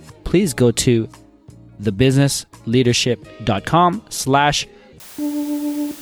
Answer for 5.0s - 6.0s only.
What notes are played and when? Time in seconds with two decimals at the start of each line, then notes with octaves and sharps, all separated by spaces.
5.18 D4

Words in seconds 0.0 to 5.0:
please go to thebusinessleadership.com slash